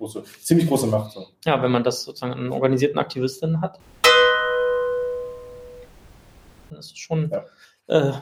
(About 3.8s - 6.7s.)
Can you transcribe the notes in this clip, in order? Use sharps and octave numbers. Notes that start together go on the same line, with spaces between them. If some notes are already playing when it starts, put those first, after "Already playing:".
B4 D#5 C6 E6